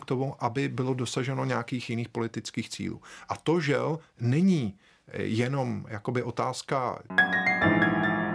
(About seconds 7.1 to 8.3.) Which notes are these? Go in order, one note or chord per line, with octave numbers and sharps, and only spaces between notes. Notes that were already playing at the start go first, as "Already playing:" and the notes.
Already playing: F#2
G#6
A#6
C7
A#1 G#2 E3 A6
G#6
A6